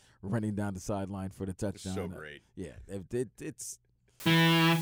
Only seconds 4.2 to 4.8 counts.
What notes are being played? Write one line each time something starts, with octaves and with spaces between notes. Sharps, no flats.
E3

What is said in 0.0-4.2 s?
running down the sideline for the touchdown. so uh, great. yeah, it, it, it's